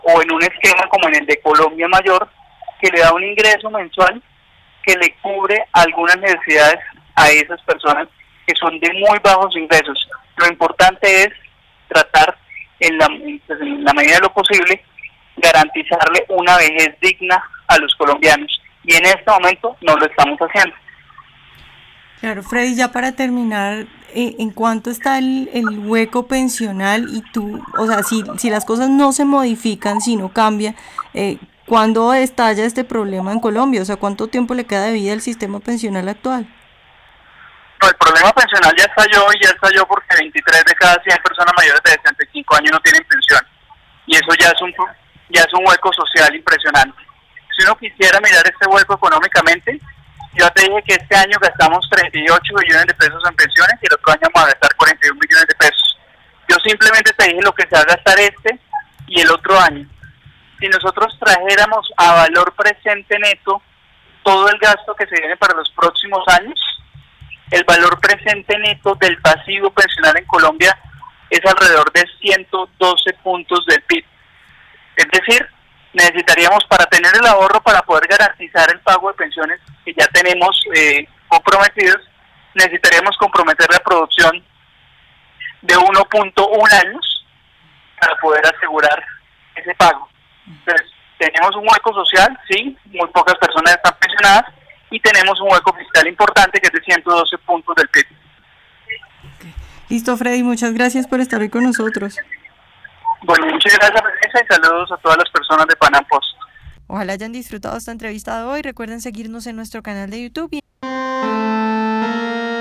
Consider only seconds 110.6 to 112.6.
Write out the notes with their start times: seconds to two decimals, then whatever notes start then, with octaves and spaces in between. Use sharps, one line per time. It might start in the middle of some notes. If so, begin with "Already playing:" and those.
110.83 C4
111.22 A3
112.02 A#3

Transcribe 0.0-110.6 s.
o en un esquema como en el de Colombia Mayor que le da un ingreso mensual que le cubre algunas necesidades a esas personas que son de muy bajos ingresos. Lo importante es tratar en la, pues, medida de lo posible garantizarle una vejez digna a los colombianos y en este momento no lo estamos haciendo. Claro, Freddy, ya para terminar, ¿en cuánto está el, el, hueco pensional y tú, o sea, si, si las cosas no se modifican, si no cambia, eh, ¿cuándo estalla este problema en Colombia? O sea, ¿cuánto tiempo le queda de vida al sistema pensional actual? No, el problema pensional ya estalló y ya estalló porque 23 de cada 100 personas mayores de 65 años no tienen pensión. Y eso ya es un, ya es un hueco social impresionante. Si uno quisiera mirar este hueco económicamente, yo te dije que este año gastamos 38 millones de pesos en pensiones y el otro año vamos a gastar 41 millones de pesos. Yo simplemente te dije lo que se va a gastar este y el otro año. Si nosotros trajéramos a valor presente neto todo el gasto que se viene para los próximos años, el valor presente neto del pasivo pensional en Colombia es alrededor de 112 puntos del PIB. Es decir, necesitaríamos para tener el ahorro para poder garantizar el pago de pensiones que ya tenemos eh, comprometidos, necesitaríamos comprometer la producción de 1.1 años para poder asegurar ese pago. Entonces, tenemos un hueco social, sí, muy pocas personas están pensionadas, y tenemos un hueco fiscal importante que es de 112 puntos del PIB. Listo, Freddy, muchas gracias por estar hoy con nosotros. Bueno, muchas gracias y saludos a todas las personas de Panam Post. Ojalá hayan disfrutado esta entrevista de hoy. Recuerden seguirnos en nuestro canal de YouTube y